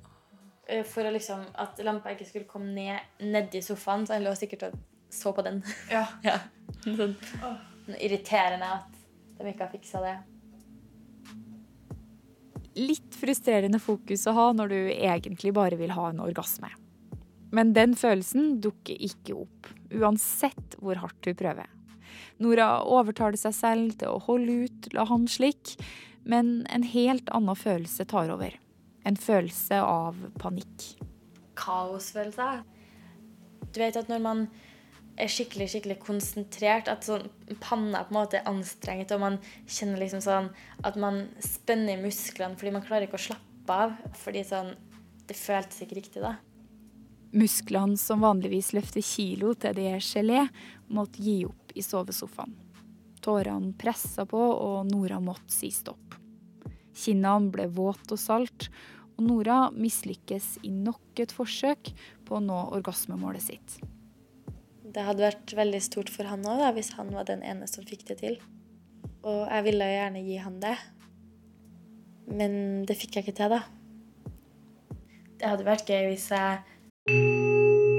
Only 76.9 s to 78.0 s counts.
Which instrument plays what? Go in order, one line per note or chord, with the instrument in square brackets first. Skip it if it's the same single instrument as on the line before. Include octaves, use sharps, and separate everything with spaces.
[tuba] B2 [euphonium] G#4 [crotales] E7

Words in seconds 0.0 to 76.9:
eh, for å liksom, at lampa ikke skulle komme ned nedi sofaen. Så han lå sikkert og så på den. Ja. ja. Sånn, sånn irriterende at de ikke har fiksa det. Litt frustrerende fokus å ha når du egentlig bare vil ha en orgasme. Men den følelsen dukker ikke opp, uansett hvor hardt du prøver. Nora overtaler seg selv til å holde ut, la han slikke, men en helt annen følelse tar over. En følelse av panikk. Kaosfølelse. Du vet at når man er skikkelig skikkelig konsentrert, at sånn, panna på en måte er anstrengt, og man kjenner liksom sånn at man spenner musklene fordi man klarer ikke å slappe av. Fordi sånn Det føltes ikke riktig, da. Musklene som vanligvis løfter kilo til de er gelé, måtte gi opp i sovesofaen. Tårene pressa på, og Nora måtte si stopp. Kinnene ble våte og salt, og Nora mislykkes i nok et forsøk på å nå orgasmemålet sitt. det hadde vært veldig stort for han òg, hvis han var den ene som fikk det til. Og jeg ville gjerne gi han det. Men det fikk jeg ikke til, da. Det hadde vært gøy hvis jeg